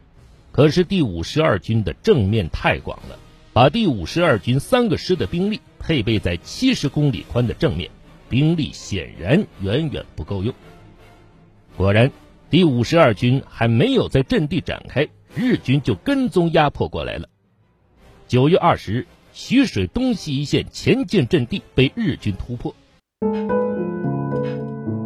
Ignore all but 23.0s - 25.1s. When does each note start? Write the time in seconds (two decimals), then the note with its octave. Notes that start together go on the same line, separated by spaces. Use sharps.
23.22 G#3 A4
23.49 G#3 B4
23.77 F3
24.04 C#3
24.31 A3 B4
24.59 A3
24.86 A2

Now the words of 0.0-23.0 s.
可是第五十二军的正面太广了，把第五十二军三个师的兵力配备在七十公里宽的正面，兵力显然远远不够用。果然，第五十二军还没有在阵地展开，日军就跟踪压迫过来了。九月二十日，徐水东西一线前进阵地被日军突破。